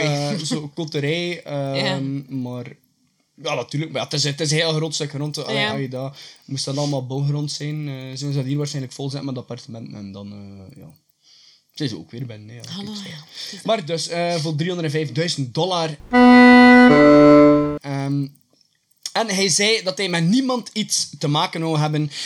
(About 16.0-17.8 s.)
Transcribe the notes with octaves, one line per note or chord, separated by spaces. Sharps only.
B3
D3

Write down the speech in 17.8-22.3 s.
ehm, en hij zei dat hij met niemand iets te maken wou hebben.